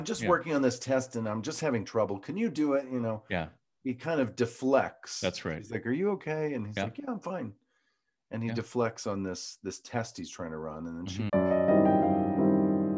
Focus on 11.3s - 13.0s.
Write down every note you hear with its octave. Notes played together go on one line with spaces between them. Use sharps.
F#2 D5
D#5
D#3 G3 C4 E4 D#5
G5
F#2 F5
D#3 G3 C4 E4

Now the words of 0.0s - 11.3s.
I'm just Yeah. working on this test and I'm just having trouble. Can you do it? You know, Yeah, he kind of deflects. That's right. He's like, "Are you okay?" And he's Yeah. like, "Yeah, I'm fine." And he Yeah. deflects on this this test he's trying to run, and then she Mhm.